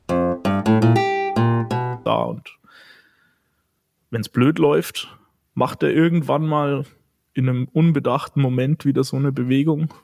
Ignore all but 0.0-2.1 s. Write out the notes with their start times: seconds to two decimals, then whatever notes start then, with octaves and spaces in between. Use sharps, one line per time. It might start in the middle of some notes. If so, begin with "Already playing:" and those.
0.09 F2
0.45 G2
0.66 A2
0.82 A#2
0.96 G4
1.36 A#2
1.71 B2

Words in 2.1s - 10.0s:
da und wenn es blöd läuft, macht er irgendwann mal in einem unbedachten Moment wieder so eine Bewegung